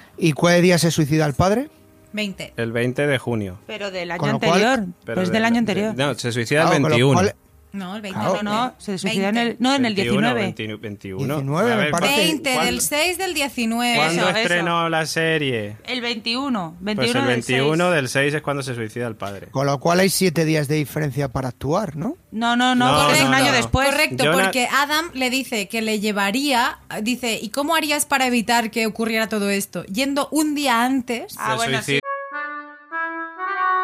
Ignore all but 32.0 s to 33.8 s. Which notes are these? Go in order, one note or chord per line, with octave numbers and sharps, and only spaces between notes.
C#5
D4
E4
F#4
G4
F#4